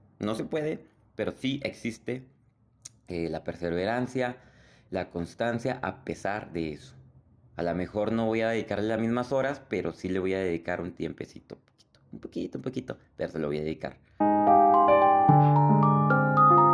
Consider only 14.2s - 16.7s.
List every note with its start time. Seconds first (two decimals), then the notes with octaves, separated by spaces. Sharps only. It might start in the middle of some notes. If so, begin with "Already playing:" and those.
Already playing: G#3 D#4 D#5
14.47 G4 F5
14.74 C6
14.88 D5
15.02 G5
15.28 D3 G#5
15.56 A#5
15.69 G#3
15.83 D6
16.10 C4 F6
16.37 D#6
16.50 F4
16.58 A#5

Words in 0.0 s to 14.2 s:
No se puede, pero sí existe eh, la perseverancia, la constancia a pesar de eso. A lo mejor no voy a dedicarle las mismas horas, pero sí le voy a dedicar un tiempecito, un poquito, un poquito, un poquito, pero se lo voy a dedicar.